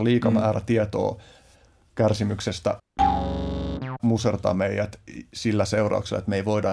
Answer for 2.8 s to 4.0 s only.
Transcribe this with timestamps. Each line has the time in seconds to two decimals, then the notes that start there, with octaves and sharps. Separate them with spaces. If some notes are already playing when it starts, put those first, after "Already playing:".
2.99 C#2 F#2 C#3 G5 G#5
3.82 C3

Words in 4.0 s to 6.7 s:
musertaa meidät sillä seurauksella, että me ei voida